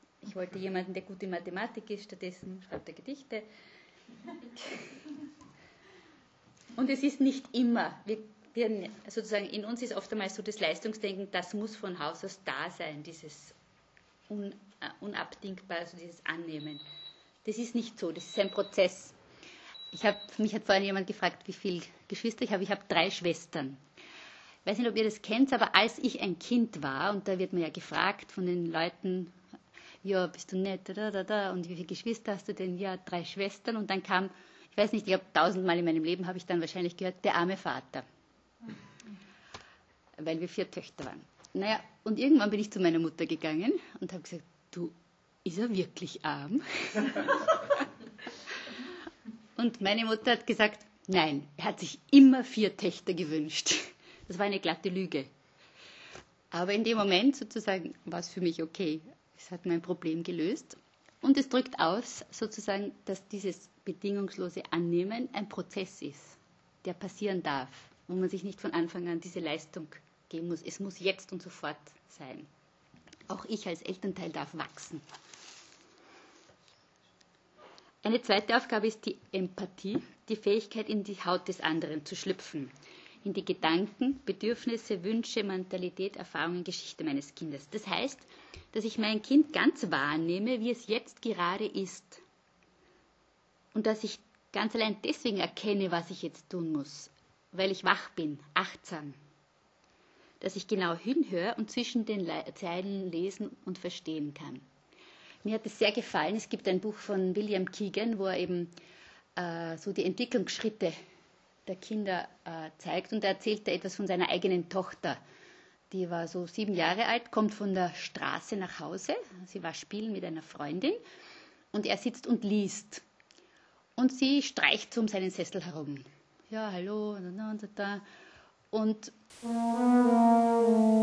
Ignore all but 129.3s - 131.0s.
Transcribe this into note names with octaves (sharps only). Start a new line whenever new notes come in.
A#3
B3
A#3
A3